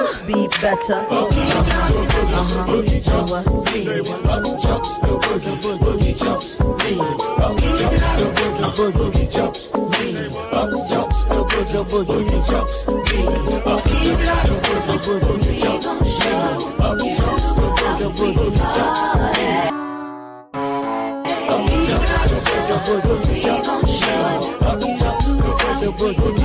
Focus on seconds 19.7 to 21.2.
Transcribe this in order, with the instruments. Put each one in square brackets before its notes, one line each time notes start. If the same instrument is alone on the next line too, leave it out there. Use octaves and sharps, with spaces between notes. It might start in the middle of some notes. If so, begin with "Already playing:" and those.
Already playing: [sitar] B2 [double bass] D4
[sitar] C#3 [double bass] C#4
[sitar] A2